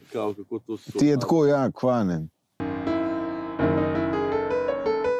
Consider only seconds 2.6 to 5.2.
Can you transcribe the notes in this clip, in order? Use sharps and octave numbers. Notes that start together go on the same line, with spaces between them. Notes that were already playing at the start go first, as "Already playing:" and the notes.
Already playing: G#1 F#2 D#3
E4
F#1 F#2 D#3 E4
D#4
E4
G#4
A4
B4
C#5
A4
B4